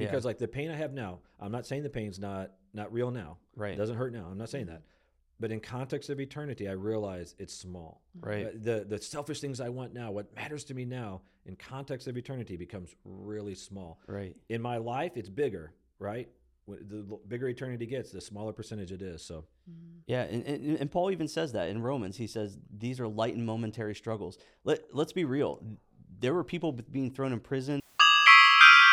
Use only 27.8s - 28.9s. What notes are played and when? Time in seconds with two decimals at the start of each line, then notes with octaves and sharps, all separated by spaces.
28.00 D6 D#6 G#6 F7 F#7
28.26 C#6 E6 B6 C7 D7 G7
28.61 D#6 F6 G6 C7 D7 D#7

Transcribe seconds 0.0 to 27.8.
Because like the pain I have now, I'm not saying the pain's not not real now. Right. It doesn't hurt now. I'm not saying that. but in context of eternity, I realize it's small. Right. Uh, The the selfish things I want now, what matters to me now, in context of eternity, becomes really small. Right. In my life, it's bigger, right? The bigger eternity gets, the smaller percentage it is. So Yeah, and, and, and Paul even says that in Romans. He says these are light and momentary struggles. Let let's be real. There were people being thrown in prison.